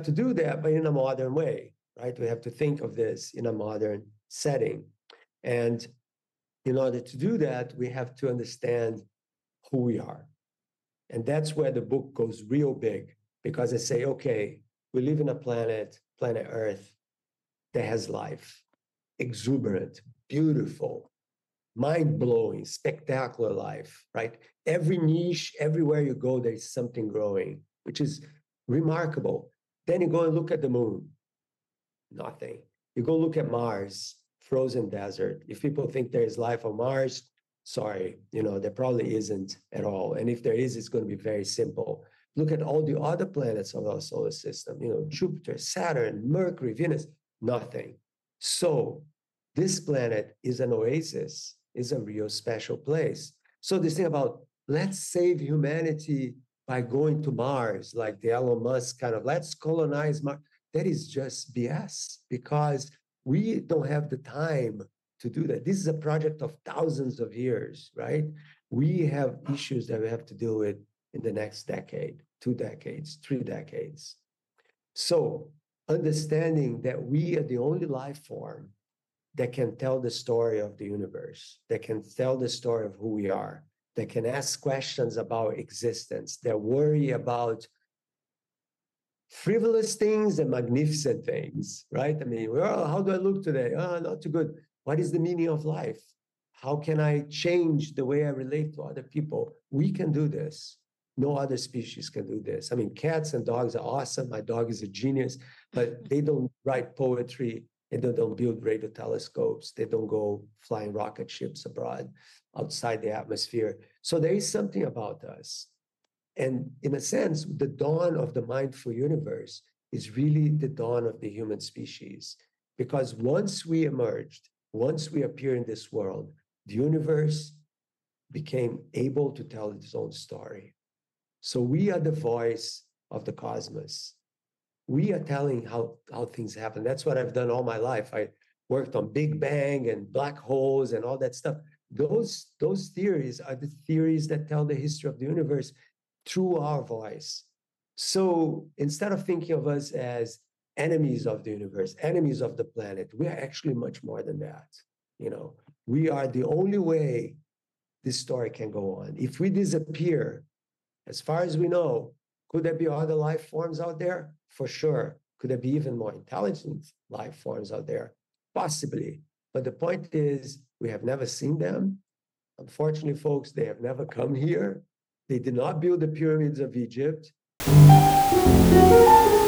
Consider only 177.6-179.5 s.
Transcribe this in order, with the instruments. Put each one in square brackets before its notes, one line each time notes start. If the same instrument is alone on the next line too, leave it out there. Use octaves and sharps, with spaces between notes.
[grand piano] G1
G5
G5
F#4
F1
F#4
A#4
A5
G#4